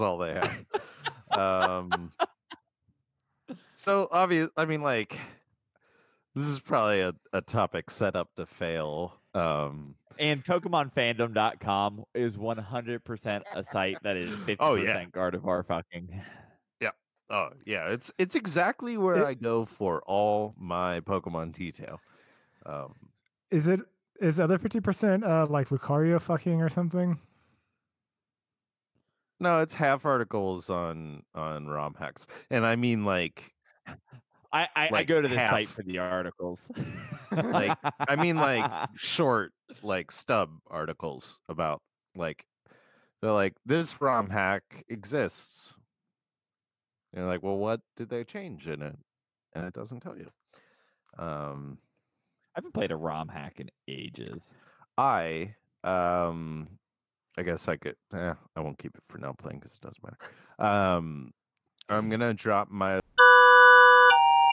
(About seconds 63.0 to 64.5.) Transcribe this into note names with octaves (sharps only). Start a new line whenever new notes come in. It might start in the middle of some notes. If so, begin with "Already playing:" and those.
B4 B5 D6 F#6 G#6
G5 A#5